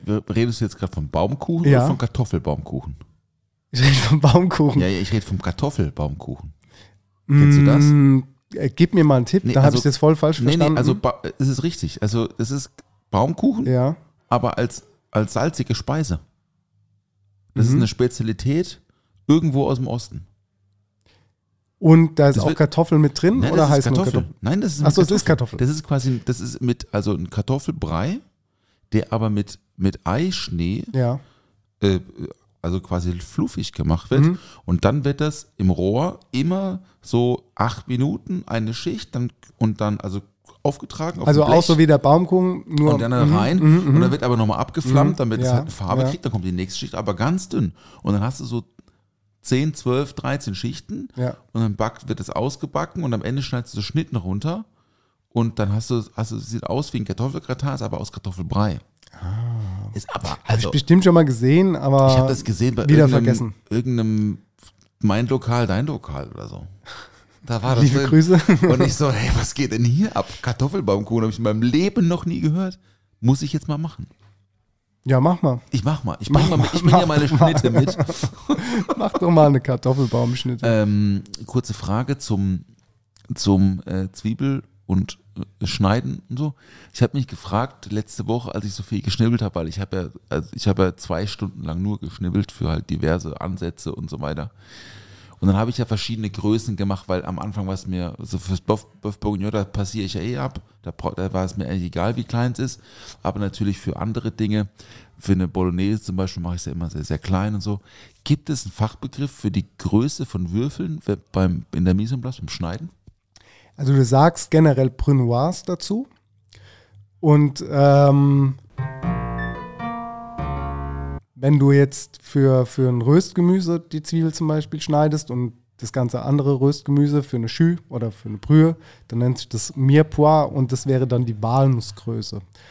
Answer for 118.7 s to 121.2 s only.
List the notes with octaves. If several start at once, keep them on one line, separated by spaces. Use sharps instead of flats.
C3
A#1
A6
B4
A#3
C#2
C#4